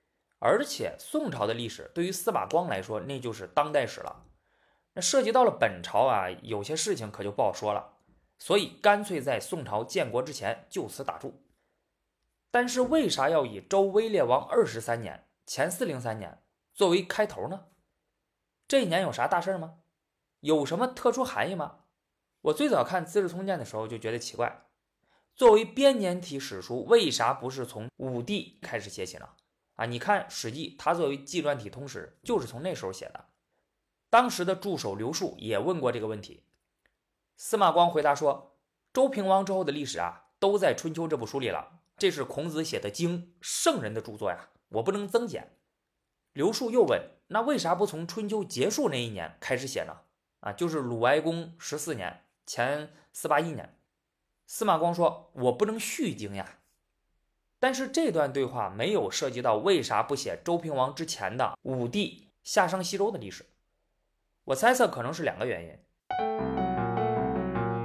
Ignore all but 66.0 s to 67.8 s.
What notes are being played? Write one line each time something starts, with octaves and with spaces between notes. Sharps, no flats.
F#5
A3 G5
C2
F#3 F#5
A#2
A3 F#5
C2
F#3
A#2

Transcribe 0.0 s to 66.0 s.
而且宋朝的历史对于司马光来说，那就是当代史了。那涉及到了本朝啊，有些事情可就不好说了。所以干脆在宋朝建国之前就此打住。但是为啥要以周威烈王二十三年（前四零三年）作为开头呢？这一年有啥大事吗？有什么特殊含义吗？我最早看《资治通鉴》的时候就觉得奇怪。作为编年体史书，为啥不是从武帝开始写起呢？啊，你看《史记》，它作为纪传体通史，就是从那时候写的。当时的助手刘树也问过这个问题，司马光回答说：“周平王之后的历史啊，都在《春秋》这部书里了。这是孔子写的经，圣人的著作呀，我不能增减。”刘树又问：“那为啥不从春秋结束那一年开始写呢？啊，就是鲁哀公十四年（前四八一年）。”司马光说：“我不能续经呀。”但是这段对话没有涉及到为啥不写周平王之前的武帝夏商西周的历史。我猜测可能是两个原因：